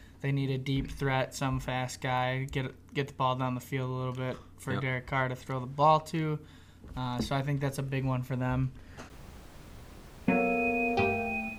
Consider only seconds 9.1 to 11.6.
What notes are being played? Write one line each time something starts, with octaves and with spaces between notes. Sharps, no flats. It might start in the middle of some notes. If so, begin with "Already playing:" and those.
F#3 A#3 B3 A4 C#5 D#7
G2 A3 G4 G5 D#7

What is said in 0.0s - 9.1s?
They need a deep threat, some fast guy, get get the ball down the field a little bit for Yep. Derek Carr to throw the ball to. Uh, so I think that's a big one for them.